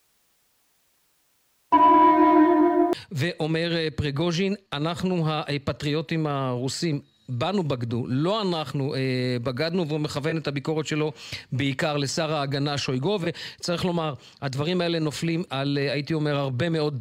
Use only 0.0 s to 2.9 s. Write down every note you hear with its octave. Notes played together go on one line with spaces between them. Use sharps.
D#4 F4 B5